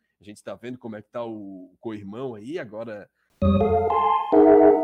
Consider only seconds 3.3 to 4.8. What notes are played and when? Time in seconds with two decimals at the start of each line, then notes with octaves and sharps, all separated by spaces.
3.42 F2 G3 C#5 D#6
3.61 A4 F5
3.90 G#5 A5 C6
4.32 D#4 G#4 A#4 E5 F#5